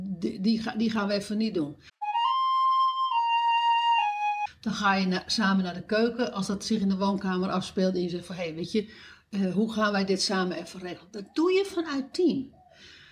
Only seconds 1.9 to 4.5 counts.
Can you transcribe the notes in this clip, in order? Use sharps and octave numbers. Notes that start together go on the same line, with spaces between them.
G#5
A#5
C6
A#5
G#5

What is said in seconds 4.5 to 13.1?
Dan ga je na- samen naar de keuken, als dat zich in de woonkamer afspeelt. En je zegt van, hé, hey, weet je, eh, hoe gaan wij dit samen even regelen? Dat doe je vanuit team.